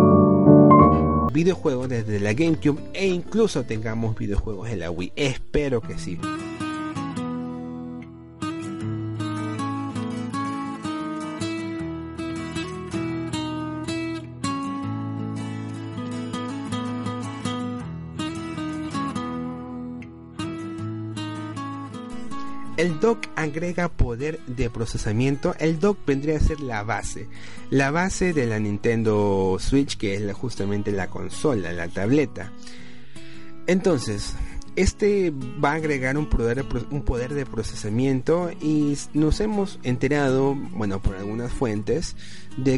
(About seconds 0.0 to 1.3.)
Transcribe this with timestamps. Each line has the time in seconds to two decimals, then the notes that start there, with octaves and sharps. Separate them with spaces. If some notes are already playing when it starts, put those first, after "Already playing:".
Already playing: G2 D3 F#3 A3 D4 C#6 D6
0.12 G2
0.46 D3 F#3 A3 D4
0.71 C6
0.79 D#2 C#6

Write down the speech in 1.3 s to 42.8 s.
videojuegos desde la GameCube e incluso tengamos videojuegos en la Wii. Espero que sí. Agrega poder de procesamiento. El dock vendría a ser la base. La base de la Nintendo Switch, que es justamente la consola, la tableta. Entonces, este va a agregar un un poder de procesamiento y nos hemos enterado, bueno, por algunas fuentes, de